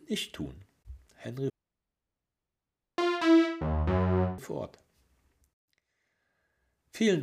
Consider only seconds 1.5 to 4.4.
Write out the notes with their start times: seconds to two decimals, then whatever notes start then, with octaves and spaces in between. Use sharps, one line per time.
2.98 F4
3.21 E4
3.61 D#2
3.87 F#2